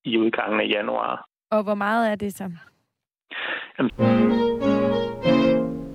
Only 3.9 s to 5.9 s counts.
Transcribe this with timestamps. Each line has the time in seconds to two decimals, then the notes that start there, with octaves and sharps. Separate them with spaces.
3.99 A#2 G#3 C4
4.31 A#4
4.61 A#2 G#3 C#4 C#5
4.92 A#4
5.23 C#3 E3 A#3 C5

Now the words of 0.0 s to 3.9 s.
i udgangen af januar. Og hvor meget er det så? Jamen,